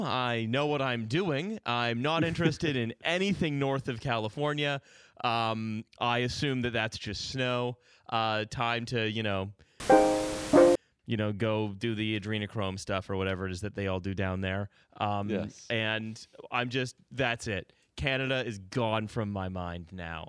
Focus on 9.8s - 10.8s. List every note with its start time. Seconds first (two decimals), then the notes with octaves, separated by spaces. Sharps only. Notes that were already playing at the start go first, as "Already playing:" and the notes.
9.90 D#4 G#4 C5 G5
10.53 D4 F4 C5 D#5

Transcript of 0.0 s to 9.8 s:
I know what I'm doing. I'm not interested in anything north of California. Um, I assume that that's just snow. Uh, time to, you know,